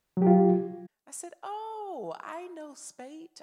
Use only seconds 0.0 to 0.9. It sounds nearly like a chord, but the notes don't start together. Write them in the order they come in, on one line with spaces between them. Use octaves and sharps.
F#3 G4 F4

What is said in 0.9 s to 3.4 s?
I said, Oh, I know Spaght.